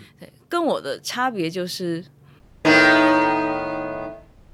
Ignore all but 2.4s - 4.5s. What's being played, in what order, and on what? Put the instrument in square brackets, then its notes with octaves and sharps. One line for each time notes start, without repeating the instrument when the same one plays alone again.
[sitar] A2 D#3 B3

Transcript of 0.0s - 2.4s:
对，跟我的差别就是。